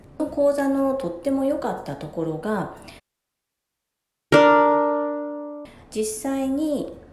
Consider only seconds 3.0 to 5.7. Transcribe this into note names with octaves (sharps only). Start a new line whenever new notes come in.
D4 A#4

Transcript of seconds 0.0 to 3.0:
この講座のとっても良かったところが